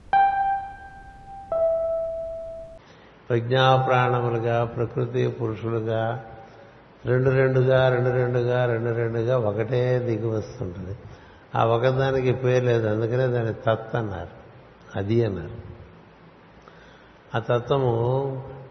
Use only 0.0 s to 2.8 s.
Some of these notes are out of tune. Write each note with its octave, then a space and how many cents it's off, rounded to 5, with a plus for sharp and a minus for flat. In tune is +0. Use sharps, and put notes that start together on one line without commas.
G5 +5
E5 -5